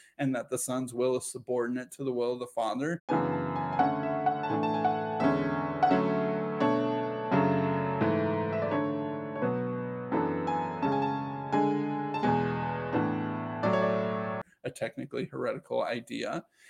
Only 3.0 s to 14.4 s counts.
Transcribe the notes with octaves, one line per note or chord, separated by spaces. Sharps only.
F#2 C#3 E3 B3 D4 G#5
A5
G#5
G#5
D3 A3 C#4 F#5
E5
F#5
A5
A2 E3 A3 D4 G#5
A5
G#5
F#5
E2 D3 G#3 C#4 E5
F#5
D3 F#3 A3 C#4 E5
B2 A3 D4 C#5
F#2 C#3 F#3 A3 D4
G#2 E3 A3
E5
D5
D3 A3 D4 C#5
C#5
B2 F#3 B3 B4
F#2 E3 B3 D4 A4
G#5
C#3 G#3 C#4 A5
G#5
A5
D3 G#3 D4 G#5
A5
E2 B2 G#3 G#5
A2 E3 B3 D4
A2 F#3 A3 D5
C#5
D5